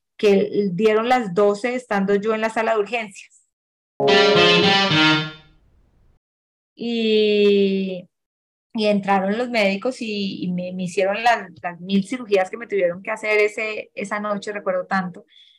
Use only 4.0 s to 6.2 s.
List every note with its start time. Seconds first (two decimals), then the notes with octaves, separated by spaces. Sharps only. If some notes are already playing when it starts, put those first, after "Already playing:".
Already playing: C#3 G#3
4.08 G3
4.36 F3
4.63 G3
4.91 D#3